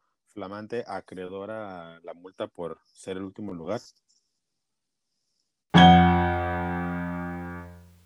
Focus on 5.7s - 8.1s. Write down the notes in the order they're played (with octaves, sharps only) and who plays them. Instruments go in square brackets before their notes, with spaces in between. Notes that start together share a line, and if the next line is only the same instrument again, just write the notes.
[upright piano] F2 F3 F#5 G#6 G7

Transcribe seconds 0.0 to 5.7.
flamante acreedor a la multa por ser el último lugar.